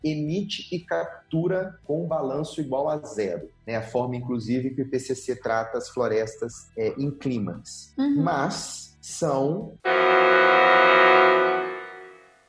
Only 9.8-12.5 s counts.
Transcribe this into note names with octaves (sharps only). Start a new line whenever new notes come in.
F#2 E3 F3 B3 F#4